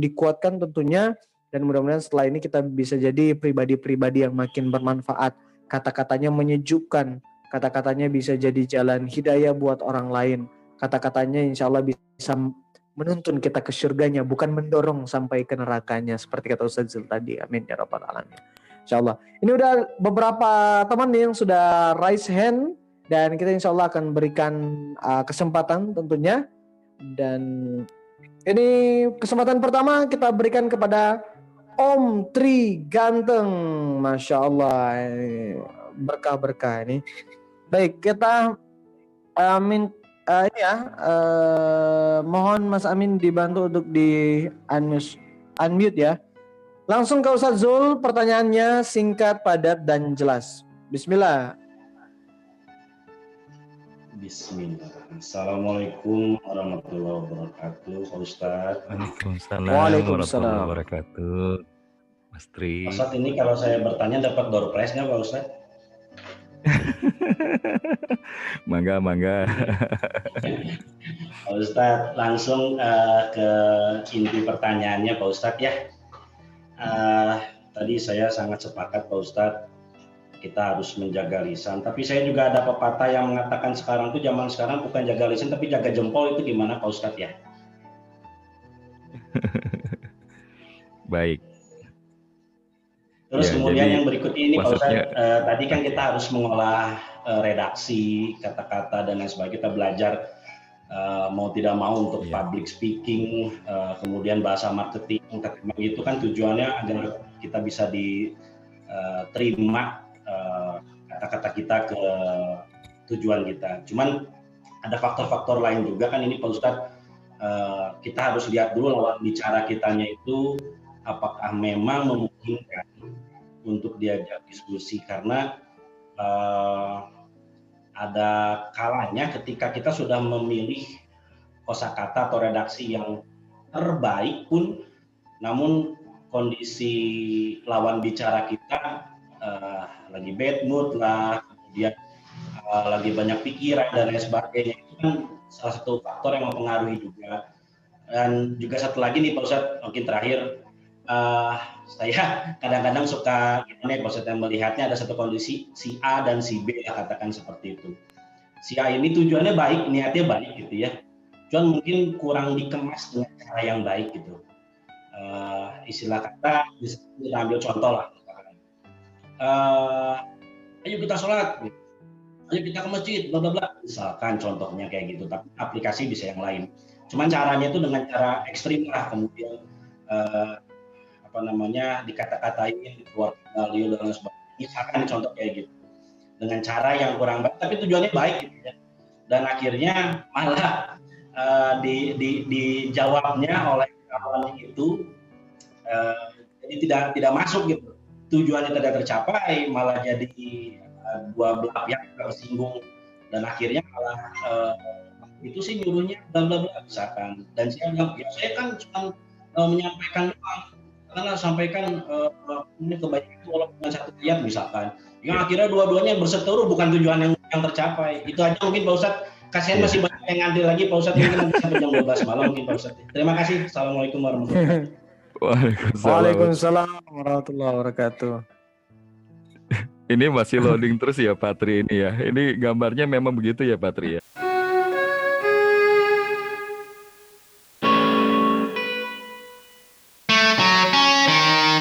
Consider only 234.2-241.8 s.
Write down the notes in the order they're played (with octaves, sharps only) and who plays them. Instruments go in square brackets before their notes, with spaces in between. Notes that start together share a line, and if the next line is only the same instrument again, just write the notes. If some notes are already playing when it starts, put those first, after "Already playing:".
[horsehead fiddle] F#4
C#5
G#4
[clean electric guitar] G3 A3 C#4 B4 C#5
B4
[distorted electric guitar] A3
F#3
C#4
D#3